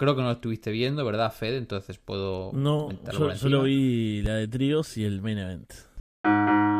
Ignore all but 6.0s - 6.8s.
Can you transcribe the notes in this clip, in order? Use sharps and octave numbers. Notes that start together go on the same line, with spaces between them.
G#2
G#2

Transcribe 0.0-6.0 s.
Creo que no lo estuviste viendo, ¿verdad, Fede? Entonces puedo. No, solo, solo vi la de tríos y el main event.